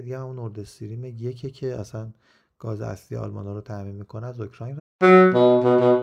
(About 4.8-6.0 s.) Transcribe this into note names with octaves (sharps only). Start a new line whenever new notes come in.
F#3
B2
B2
B2